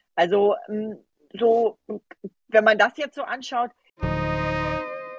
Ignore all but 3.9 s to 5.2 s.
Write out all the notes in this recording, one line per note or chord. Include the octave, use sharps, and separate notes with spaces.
D1 D3 F3 D#4 C5 D#5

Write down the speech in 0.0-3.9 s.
Also mm, so, wenn man das jetzt so anschaut,